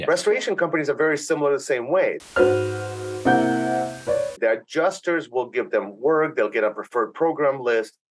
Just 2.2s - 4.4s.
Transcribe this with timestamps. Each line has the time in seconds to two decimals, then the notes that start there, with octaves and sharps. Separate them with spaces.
2.36 G#2 F#4 B4 C5 F6
3.25 C3 A#3 E4 F#5 G6
4.07 B4 C#5 D5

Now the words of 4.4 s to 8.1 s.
The adjusters will give them work, they'll get a preferred program list.